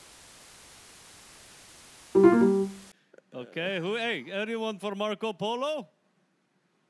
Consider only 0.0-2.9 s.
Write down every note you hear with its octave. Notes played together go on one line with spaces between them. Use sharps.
G3
F4
A#3
G3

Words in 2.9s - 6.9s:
Okay. Who? Hey, anyone for Marco Polo?